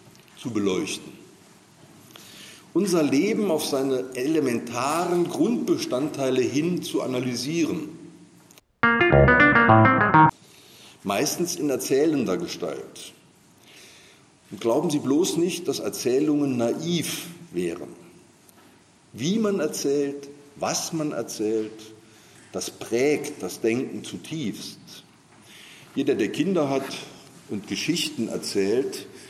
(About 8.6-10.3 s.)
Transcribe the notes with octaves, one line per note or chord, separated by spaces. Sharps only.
A#3
F4
C#2
B3
D4
A#3
A2
C4
G#3
D#3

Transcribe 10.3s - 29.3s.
meistens in erzählender Gestalt. Und glauben Sie bloß nicht, dass Erzählungen naiv wären. Wie man erzählt, was man erzählt, das prägt das Denken zutiefst. Jeder, der Kinder hat und Geschichten erzählt,